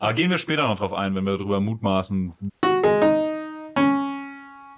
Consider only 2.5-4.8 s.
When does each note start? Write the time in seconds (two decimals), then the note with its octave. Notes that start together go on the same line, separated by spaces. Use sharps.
2.63 F#4
2.84 G#3
3.02 D#4
3.76 C#4